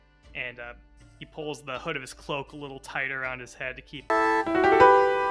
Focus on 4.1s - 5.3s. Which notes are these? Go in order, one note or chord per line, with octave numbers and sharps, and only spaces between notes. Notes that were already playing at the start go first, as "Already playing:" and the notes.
Already playing: E4 G4 A4 E5 A5
E4
F#4
G4
A4
G4 B4